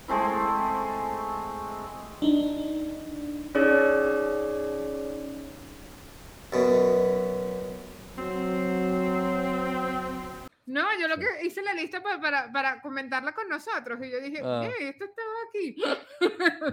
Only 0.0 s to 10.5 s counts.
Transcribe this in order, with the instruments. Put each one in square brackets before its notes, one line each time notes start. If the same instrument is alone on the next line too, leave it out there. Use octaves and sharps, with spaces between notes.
[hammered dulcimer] G#3 A3 C4 E4
[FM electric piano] D4 D#4
[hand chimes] C#4 D#4 G#4 C#5 D5
[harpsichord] F#2 B2
[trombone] F#3 [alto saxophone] C4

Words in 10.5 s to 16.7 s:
No, yo lo que hice la lista para, para, para, comentarla con nosotros y yo dije, ah. esto estaba aquí.